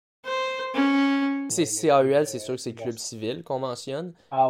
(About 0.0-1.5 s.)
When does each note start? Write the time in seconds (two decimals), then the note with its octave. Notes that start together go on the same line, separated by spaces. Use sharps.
0.25 C5
0.74 C#4